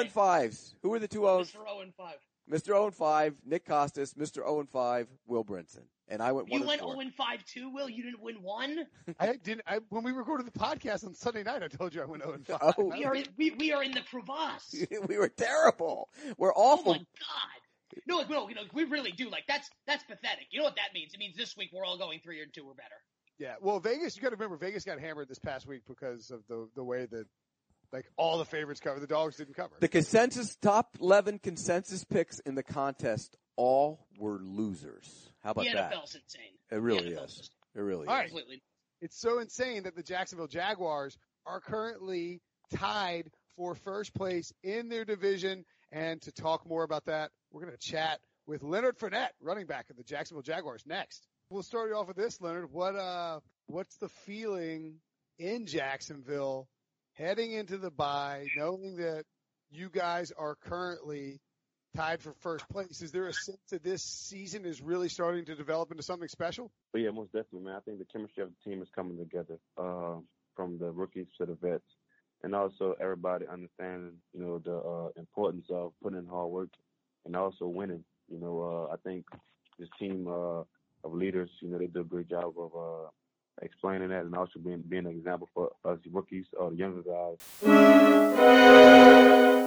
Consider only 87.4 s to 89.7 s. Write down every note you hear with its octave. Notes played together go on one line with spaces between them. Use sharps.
G#3 C#4 D4 E5
C4 G#4 B4 D#5 F#5